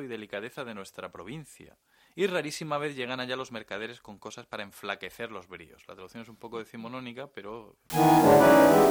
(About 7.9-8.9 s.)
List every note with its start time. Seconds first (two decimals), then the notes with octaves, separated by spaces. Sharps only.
7.94 D#3 E3 B3 G#5
8.22 G#2 D3 F#3 G#3 A3 D4
8.39 C#4 D#4 E4 B4 D5
8.70 E3 G#3 B3 G4 E5